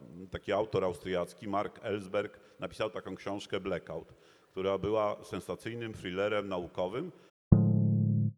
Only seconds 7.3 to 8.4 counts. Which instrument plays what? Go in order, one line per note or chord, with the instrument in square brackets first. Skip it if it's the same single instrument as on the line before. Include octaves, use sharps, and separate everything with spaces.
[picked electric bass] A2 D3 F3 G#3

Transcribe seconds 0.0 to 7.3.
taki autor austriacki, Mark Ellsberg, napisał taką książkę Blackout, która była sensacyjnym thrillerem naukowym